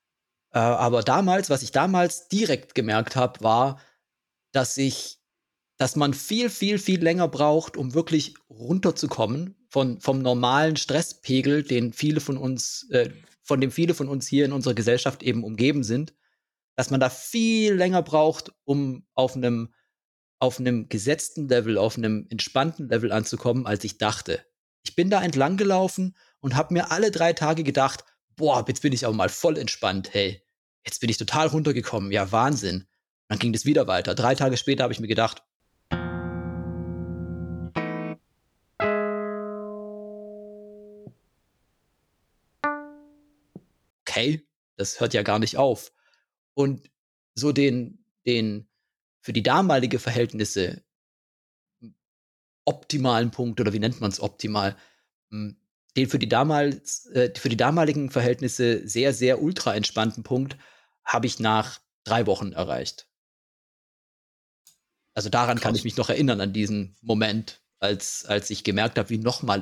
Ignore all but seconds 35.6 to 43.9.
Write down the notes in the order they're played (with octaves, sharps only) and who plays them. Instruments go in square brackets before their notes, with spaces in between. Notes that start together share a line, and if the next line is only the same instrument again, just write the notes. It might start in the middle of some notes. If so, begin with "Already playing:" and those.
[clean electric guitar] E2 A#2 F3
E3 A3 B3 D#4
[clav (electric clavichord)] G#3 G#4 E5
D4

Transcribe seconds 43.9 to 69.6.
okay, das hört ja gar nicht auf. Und so den, den für die damalige Verhältnisse optimalen Punkt oder wie nennt man es optimal, hm, den für die damals, äh, für die damaligen Verhältnisse sehr, sehr ultra entspannten Punkt habe ich nach drei Wochen erreicht. Also daran Krass. kann ich mich noch erinnern, an diesen Moment, als, als ich gemerkt habe, wie nochmal